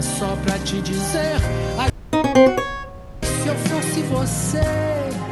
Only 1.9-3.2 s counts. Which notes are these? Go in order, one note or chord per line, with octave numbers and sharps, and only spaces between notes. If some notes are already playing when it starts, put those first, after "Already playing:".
D#4
C#4
C4
F#4
C#5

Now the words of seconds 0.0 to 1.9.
só pra te dizer. Ai,